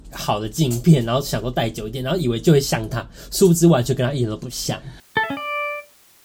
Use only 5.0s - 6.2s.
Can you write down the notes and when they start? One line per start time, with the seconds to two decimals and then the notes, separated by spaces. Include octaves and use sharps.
5.17 A4
5.23 E5
5.30 C#4
5.37 D5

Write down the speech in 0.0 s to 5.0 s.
好的镜片，然后想说戴久一点，然后以为就会像他，殊不知完全跟他一点都不像。